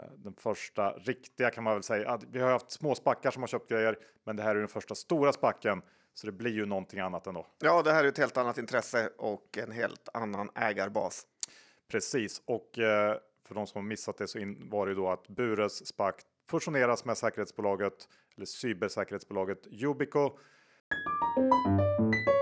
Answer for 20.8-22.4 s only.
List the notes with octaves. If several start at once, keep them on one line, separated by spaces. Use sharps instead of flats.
G#6
D6
A#5
C4
B5
G2
D5
A2
B6
C#5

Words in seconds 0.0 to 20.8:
den första riktiga kan man väl säga. Vi har haft små spackar som har köpt grejer, men det här är den första stora spacken. Så det blir ju någonting annat ändå. Ja, det här är ett helt annat intresse och en helt annan ägarbas. Precis, och eh, för de som har missat det så var det då att Bures SPAC fusioneras med säkerhetsbolaget eller cybersäkerhetsbolaget Yubico